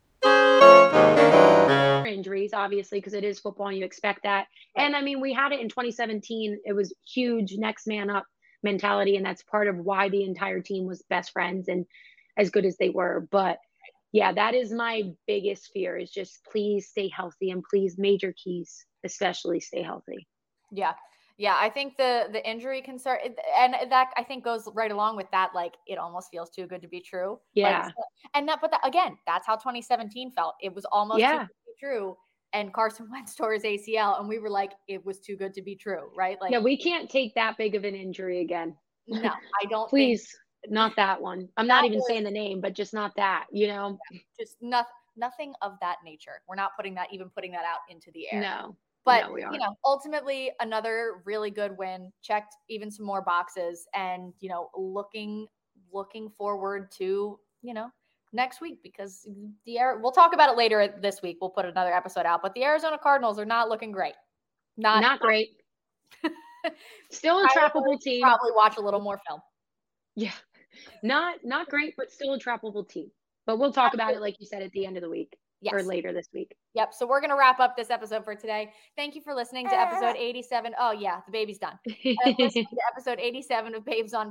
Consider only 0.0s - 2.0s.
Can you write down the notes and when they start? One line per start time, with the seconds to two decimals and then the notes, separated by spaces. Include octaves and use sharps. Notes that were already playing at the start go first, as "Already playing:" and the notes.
0.23 C#4 G#4 C5
0.61 F3 A3 C#4 C#5
0.92 D#2 G#2 C3 G#3 D#4
1.16 D#2 D#3 A#3 C#4 D4
1.31 G2 E3 F#3 D4 D#4
1.67 C#3